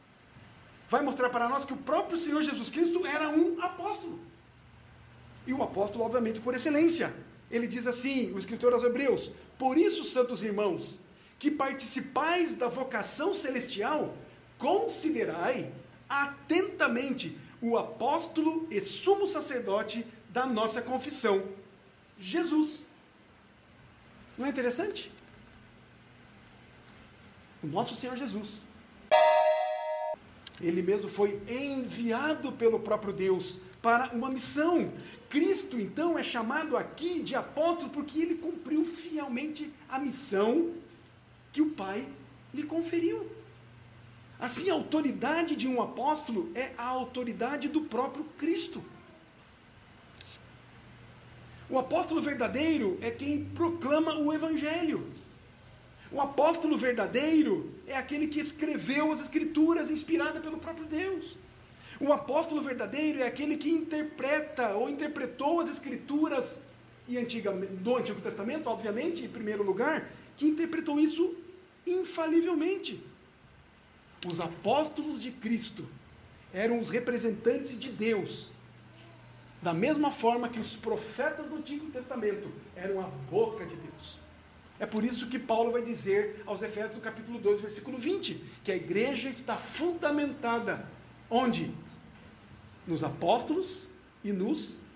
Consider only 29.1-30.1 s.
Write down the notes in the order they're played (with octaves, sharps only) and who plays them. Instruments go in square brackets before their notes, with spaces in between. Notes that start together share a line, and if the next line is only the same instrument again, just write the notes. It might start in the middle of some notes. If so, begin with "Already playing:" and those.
[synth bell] D#5 F5 F#5 A#5